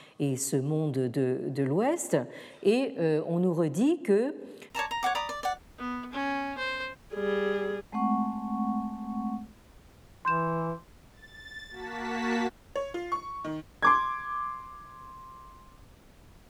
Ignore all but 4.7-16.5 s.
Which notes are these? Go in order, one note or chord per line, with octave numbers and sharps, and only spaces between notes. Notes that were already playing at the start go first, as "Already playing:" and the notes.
C#5 D5 A5 A#5
A#5
C#5 D#5 F#5 D6
D5 A#5 B5 D#6
D5
D5 F#5
B3
C#4
C5
G3 G#4
G#3 A3 C4 F#5 C#6
E3 C6 G6 E7
A6
A#3 F#4 A5 B6
C#5
F4
C#6
D#3
C6 D6 G#6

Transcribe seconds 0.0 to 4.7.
et ce monde de, l'Ouest. Et on nous redit que